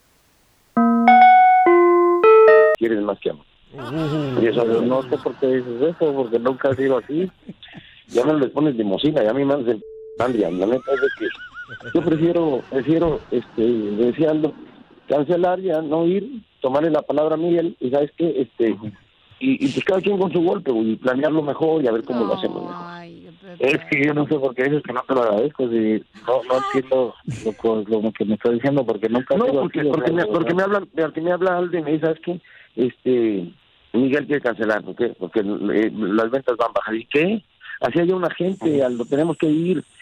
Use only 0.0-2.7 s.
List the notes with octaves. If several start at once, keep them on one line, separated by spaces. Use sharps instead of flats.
A#3
F#5
F#5
F4
A4
D#5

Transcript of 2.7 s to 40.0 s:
quieren más que a mí. Y eso, no sé por qué dices eso, porque nunca ha sido así. ya me les pones limosina, ya me mandas el Andrea, la neta es de que yo prefiero, prefiero, este, deseando cancelar ya, no ir, tomarle la palabra a Miguel, y sabes qué, este, y, y pues cada quien con su golpe, y planearlo mejor y a ver cómo lo hacemos mejor. Es que yo no sé por qué dices que no te lo agradezco, si no, no entiendo lo, lo que me estás diciendo, porque nunca No, porque, así, porque, me, porque me habla, porque me habla Alden y me dice, ¿sabes qué? Este, Miguel quiere cancelar, ¿por qué? Porque eh, las ventas van bajas. ¿Y qué? Así hay una gente, al- tenemos que ir,